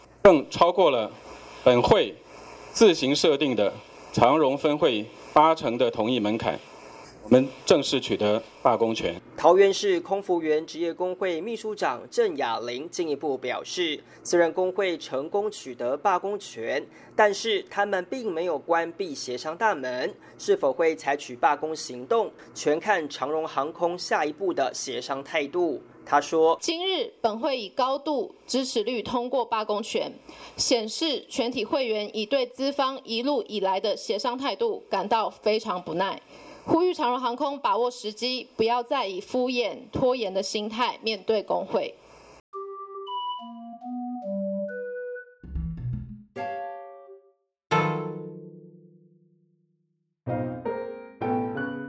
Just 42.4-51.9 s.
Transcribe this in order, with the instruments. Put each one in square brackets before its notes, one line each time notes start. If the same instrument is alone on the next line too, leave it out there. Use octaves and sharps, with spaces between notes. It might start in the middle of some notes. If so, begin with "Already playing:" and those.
[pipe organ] G4
B5
A#3
B3
G3
B4
[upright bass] C#2
E3
B2
G#3
[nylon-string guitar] G4 C#5 F5 G5 A5
[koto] D#3 F3 F#3 A4 B4
[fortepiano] B1 F2 C4 D#4 D#5 F5
G#3 A#3 C4 A#4
A1 B2 B3 A4 G5 A5
C#3 B3 F#6